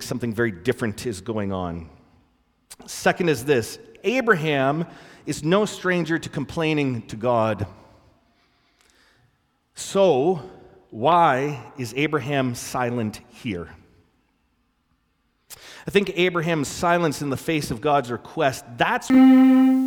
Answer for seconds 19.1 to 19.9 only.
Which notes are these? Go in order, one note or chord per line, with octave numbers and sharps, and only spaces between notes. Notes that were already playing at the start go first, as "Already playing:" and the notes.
Already playing: C4